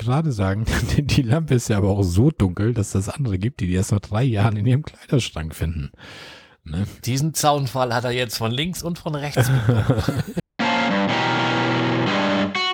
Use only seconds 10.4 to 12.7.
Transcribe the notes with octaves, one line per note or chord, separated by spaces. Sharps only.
A#3 C#4 A#4 C5 F5 A5
G2
B2 E3 F#3 G4 A#4
G2 G3 G#3
F#4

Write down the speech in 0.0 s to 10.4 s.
gerade sagen, die Lampe ist ja aber auch so dunkel, dass das andere gibt, die die erst nach drei Jahren in ihrem Kleiderschrank finden. Ne? Diesen Zaunfall hat er jetzt von links und von rechts.